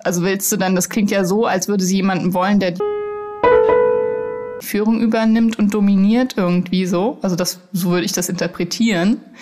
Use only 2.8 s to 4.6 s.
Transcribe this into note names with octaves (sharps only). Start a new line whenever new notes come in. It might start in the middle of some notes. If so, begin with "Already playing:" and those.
Already playing: G#4
B4
A4
B4